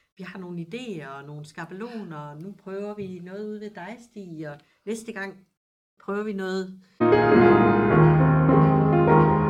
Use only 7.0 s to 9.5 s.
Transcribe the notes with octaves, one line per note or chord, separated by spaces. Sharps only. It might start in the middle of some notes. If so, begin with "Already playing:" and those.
Already playing: A#2 A#3 D#4 F4
G#4
F4
C2 A#2 G#3 G#4
F4
D#4
D#2 D#3 A#3
C4
F2 D#3 G#3 C4
F4
D#2 D#3 G#3 A#4